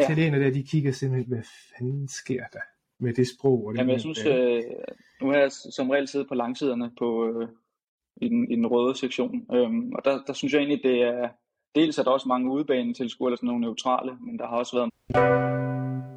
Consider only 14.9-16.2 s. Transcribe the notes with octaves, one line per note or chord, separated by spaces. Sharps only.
B2
C3 B4 D5 F#5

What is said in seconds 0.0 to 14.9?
italienere der, de kigger simpelthen, hvad fanden sker der med det sprog? Og det Jamen, jeg synes, øh, nu har jeg som regel siddet på langsiderne på, øh, i, den, i den røde sektion, øhm, og der, der synes jeg egentlig, det er, dels er der også mange udebanetilskuere, eller sådan nogle neutrale, men der har også været